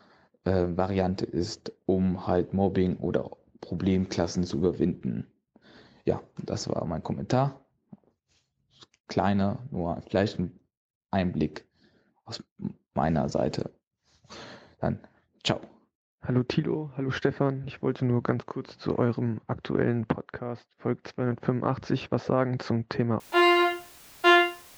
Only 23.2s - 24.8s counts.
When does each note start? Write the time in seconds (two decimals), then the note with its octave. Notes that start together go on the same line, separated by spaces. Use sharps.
23.33 F4
24.24 F4